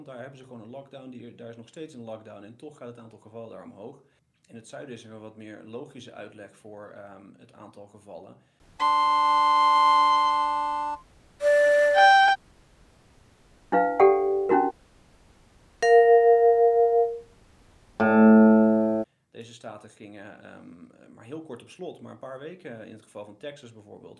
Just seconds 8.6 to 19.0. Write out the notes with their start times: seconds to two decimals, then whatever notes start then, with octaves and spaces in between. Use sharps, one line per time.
8.80 D4 C6
11.42 D5
11.96 G5
13.72 D4 E4 B4 F5
14.00 G4 A4 D5 F#5 G5
14.49 C#4 D4 E4 F#4 A#4
15.82 A#4 F5
18.00 A2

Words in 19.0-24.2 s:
Deze staten gingen maar heel kort op slot. Maar een paar weken in het geval van Texas bijvoorbeeld.